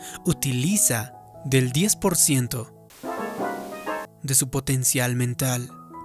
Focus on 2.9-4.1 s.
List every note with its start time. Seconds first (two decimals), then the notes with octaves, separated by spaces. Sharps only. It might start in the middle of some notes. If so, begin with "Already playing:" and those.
3.03 C4 E4 F4 A4
3.17 G#3 A#3 A4 C#5
3.38 G3 C#4 D#4 F4 F#4 B4
3.72 D#5
3.86 D#4 A4 C5 C#5 G#5 A#5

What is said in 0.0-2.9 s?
utiliza del 10%